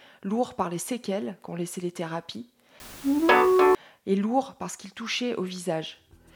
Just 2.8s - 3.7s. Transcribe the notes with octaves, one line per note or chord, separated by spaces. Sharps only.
C#4
D4
E4
D3 F#3 B3 D4 F#4
D3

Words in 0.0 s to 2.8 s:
lourd par les séquelles qu'ont laissé les thérapies,